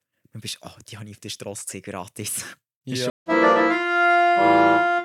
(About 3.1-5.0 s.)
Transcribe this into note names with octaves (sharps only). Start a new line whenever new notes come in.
G2 F3 A#3 E4 E5
D4 D5
E4 E5
F4 F5
A2 E3 G3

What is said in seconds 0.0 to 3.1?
du bist, oh, die habe ich auf der Straße gesehen, gratis. Das ist Ja.